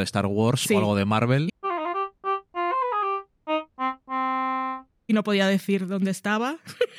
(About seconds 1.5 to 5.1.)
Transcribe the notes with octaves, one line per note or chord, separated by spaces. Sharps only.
G4
F4
D#4
F4
G4
G4
F4
C5
B4
G#4
G4
D#4
C4
C4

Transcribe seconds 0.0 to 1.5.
de Star Wars Sí. o algo de Marvel.